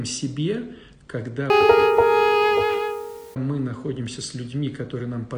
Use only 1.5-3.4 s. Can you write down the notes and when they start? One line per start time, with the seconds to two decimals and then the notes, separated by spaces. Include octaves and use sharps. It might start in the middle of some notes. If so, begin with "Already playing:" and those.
Already playing: G4 G#4
1.61 A4
1.69 A#4
1.80 A4
1.98 G#4 A#4
2.57 A#4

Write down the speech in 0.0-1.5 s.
себе, когда